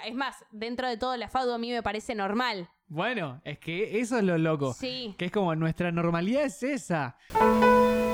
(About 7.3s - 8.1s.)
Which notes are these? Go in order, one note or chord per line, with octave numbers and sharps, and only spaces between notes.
A4
A3 B4
B4